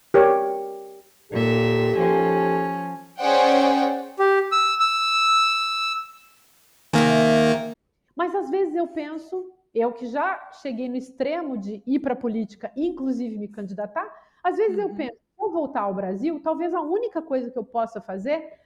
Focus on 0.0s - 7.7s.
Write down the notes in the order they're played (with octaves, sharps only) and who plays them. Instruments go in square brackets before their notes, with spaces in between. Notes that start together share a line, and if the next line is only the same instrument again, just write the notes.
[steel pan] G4 A#4 C#5
[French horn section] D#2 G4 A4 [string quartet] A#2 E5
[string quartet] F3 C#4
[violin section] C#4 G#4 C5 D5 F#5 G5
[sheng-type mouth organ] G4
E6
E6
[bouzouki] C3 E5 G#5 [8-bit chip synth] D#3 A#3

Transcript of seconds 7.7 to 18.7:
Mas às vezes eu penso eu que já cheguei no extremo de ir para a política, inclusive me candidatar, às vezes uhum. eu penso, se eu voltar ao Brasil, talvez a única coisa que eu possa fazer